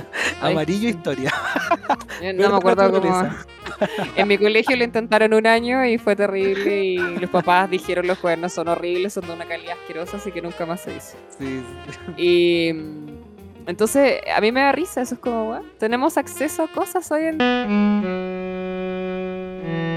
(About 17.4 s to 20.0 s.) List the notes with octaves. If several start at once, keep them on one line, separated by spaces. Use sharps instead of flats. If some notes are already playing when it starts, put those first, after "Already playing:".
Already playing: B3
G#3
F#3
E3